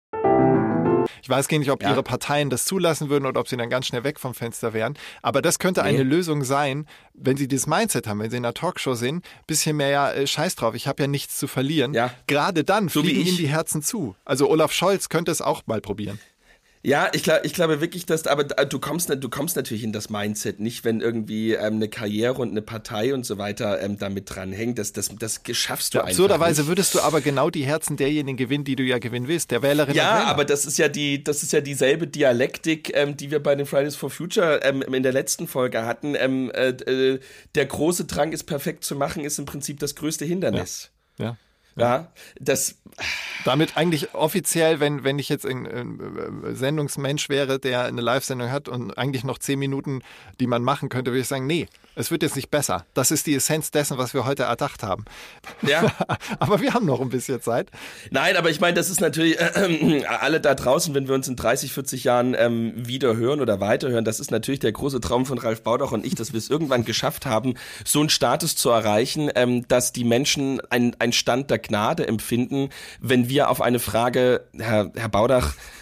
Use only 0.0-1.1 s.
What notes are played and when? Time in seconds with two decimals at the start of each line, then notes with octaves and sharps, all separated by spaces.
0.13 A4
0.24 C2 E4 G4
0.39 C3 E3
0.54 A2
0.70 E3 B3
0.85 C3 F4 A4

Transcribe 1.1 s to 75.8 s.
Ich weiß gar nicht, ob ja. ihre Parteien das zulassen würden oder ob sie dann ganz schnell weg vom Fenster wären. Aber das könnte nee. eine Lösung sein, wenn sie dieses Mindset haben, wenn sie in einer Talkshow sind, bisschen mehr ja, äh, Scheiß drauf, ich habe ja nichts zu verlieren. Ja. Gerade dann so fliegen ihnen die Herzen zu. Also Olaf Scholz könnte es auch mal probieren. Ja, ich glaube, ich glaube wirklich, dass, aber du kommst, du kommst natürlich in das Mindset nicht, wenn irgendwie ähm, eine Karriere und eine Partei und so weiter ähm, damit dranhängt. Das, das, das schaffst du ja, einfach. Absurderweise würdest du aber genau die Herzen derjenigen gewinnen, die du ja gewinnen willst, der Wählerin ja, aber das ist ja die, das ist ja dieselbe Dialektik, ähm, die wir bei den Fridays for Future ähm, in der letzten Folge hatten. Ähm, äh, äh, der große Drang, es perfekt zu machen, ist im Prinzip das größte Hindernis. ja. ja. Ja, das. Damit eigentlich offiziell, wenn, wenn ich jetzt ein, ein Sendungsmensch wäre, der eine Live-Sendung hat und eigentlich noch zehn Minuten, die man machen könnte, würde ich sagen, nee, es wird jetzt nicht besser. Das ist die Essenz dessen, was wir heute erdacht haben. Ja. aber wir haben noch ein bisschen Zeit. Nein, aber ich meine, das ist natürlich, äh, alle da draußen, wenn wir uns in 30, 40 Jahren ähm, wieder hören oder weiterhören, das ist natürlich der große Traum von Ralf Baudach und ich, dass wir es irgendwann geschafft haben, so einen Status zu erreichen, ähm, dass die Menschen einen Stand der Gnade empfinden, wenn wir auf eine Frage, Herr, Herr Baudach,